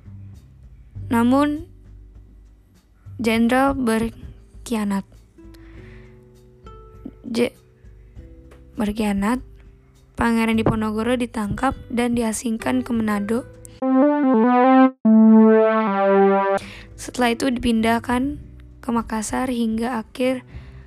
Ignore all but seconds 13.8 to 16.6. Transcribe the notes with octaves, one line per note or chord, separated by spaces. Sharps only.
C4
D4
C4
A3
B3
C4
A3
G3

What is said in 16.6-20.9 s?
Setelah itu dipindahkan ke Makassar hingga akhir